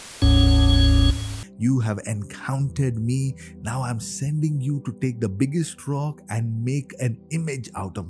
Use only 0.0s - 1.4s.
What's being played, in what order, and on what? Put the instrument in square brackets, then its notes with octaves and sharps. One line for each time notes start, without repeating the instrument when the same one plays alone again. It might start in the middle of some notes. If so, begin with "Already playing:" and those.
[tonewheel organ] F#1 D2 G#2 C#4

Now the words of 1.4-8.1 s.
You have encountered me. Now I'm sending you to take the biggest rock and make an image out of